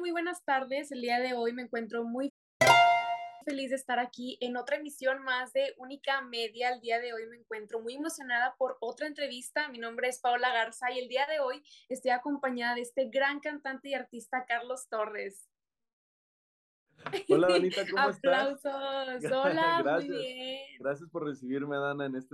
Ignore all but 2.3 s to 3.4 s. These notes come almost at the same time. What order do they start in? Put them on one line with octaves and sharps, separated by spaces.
E5 G5 F5 A#5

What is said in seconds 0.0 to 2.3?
muy buenas tardes. El día de hoy me encuentro muy